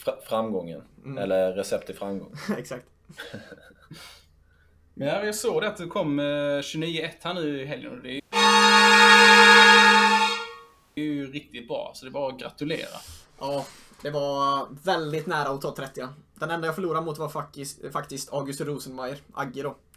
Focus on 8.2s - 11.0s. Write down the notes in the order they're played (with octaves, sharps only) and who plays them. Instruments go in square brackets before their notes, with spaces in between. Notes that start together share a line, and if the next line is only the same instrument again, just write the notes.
[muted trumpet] G#3 [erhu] A#4 [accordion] A5 [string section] C#6 D#6 F6